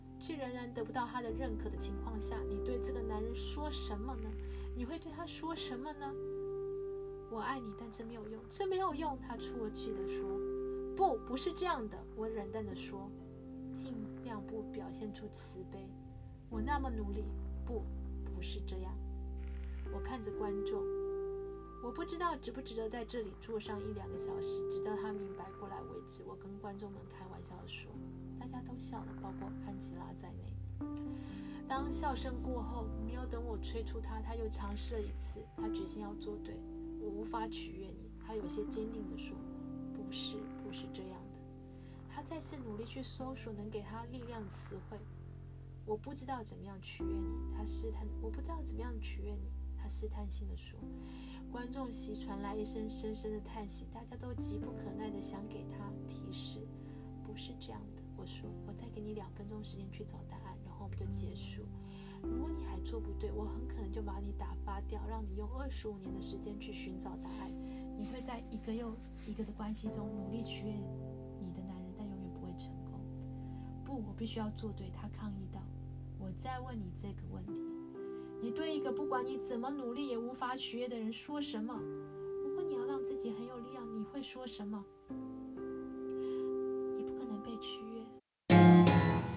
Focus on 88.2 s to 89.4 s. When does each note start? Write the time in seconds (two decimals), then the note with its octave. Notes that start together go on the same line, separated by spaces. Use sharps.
88.50 G#2 F3
88.87 E2 B2 B4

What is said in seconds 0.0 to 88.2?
却仍然得不到他的认可的情况下，你对这个男人说什么呢？你会对他说什么呢？我爱你，但这没有用，这没有用。他出了去的说：“不，不是这样的。”我冷淡的说。尽量不表现出慈悲。我那么努力，不，不是这样。我看着观众，我不知道值不值得在这里坐上一两个小时，直到他明白过来为止。我跟观众们开玩笑的说，大家都笑了，包括安吉拉在内。当笑声过后，没有等我催促他，他又尝试了一次。他决心要做对。我无法取悦你。他有些坚定地说：“不是，不是这样的。”他再次努力去搜索能给他力量的词汇。我不知道怎么样取悦你，他试探。我不知道怎么样取悦你，他试探性的说。观众席传来一声深深的叹息，大家都急不可耐的想给他提示。不是这样的，我说，我再给你两分钟时间去找答案，然后我们就结束。如果你还做不对，我很可能就把你打发掉，让你用二十五年的时间去寻找答案。你会在一个又一个的关系中努力取悦你的男人，但永远。不会成功。不，我必须要做对。他抗议道：“我再问你这个问题，你对一个不管你怎么努力也无法取悦的人说什么？如果你要让自己很有力量，你会说什么？你不可能被取悦。”